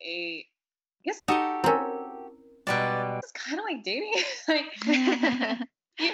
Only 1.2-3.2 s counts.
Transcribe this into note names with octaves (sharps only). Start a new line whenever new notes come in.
D#4 F#4 G4 A4 D#5
C4 C#4 E4 A#4
B2 G3 G#3 D5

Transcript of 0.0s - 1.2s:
a, I guess